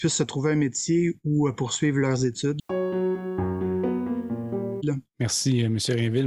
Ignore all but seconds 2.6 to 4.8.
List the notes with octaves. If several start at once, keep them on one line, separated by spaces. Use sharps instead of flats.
F#3 C#5
F#3
F#3
F#2
F#3
B3
A#3
A#2
G3